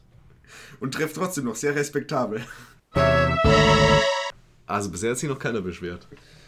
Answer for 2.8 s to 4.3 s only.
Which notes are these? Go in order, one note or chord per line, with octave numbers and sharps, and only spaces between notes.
E2 C3 C#5 E5
G#1 D2 A4 C#5 A#5 B5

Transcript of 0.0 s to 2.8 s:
Und treffe trotzdem noch sehr respektabel.